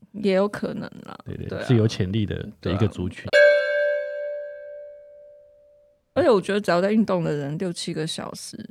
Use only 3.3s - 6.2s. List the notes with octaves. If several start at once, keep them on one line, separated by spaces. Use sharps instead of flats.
C5 D5 G6 G#6 C#7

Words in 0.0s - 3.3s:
也有可能啦，对对，对，是有潜力的的一个族群。